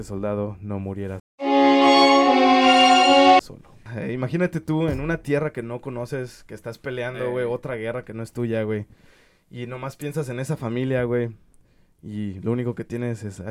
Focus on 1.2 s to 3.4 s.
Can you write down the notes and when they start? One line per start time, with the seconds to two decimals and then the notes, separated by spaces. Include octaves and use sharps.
1.43 C#4 F4 G#4
1.83 C#6
2.23 C4 F#4
2.64 F6
3.04 C#4 F#4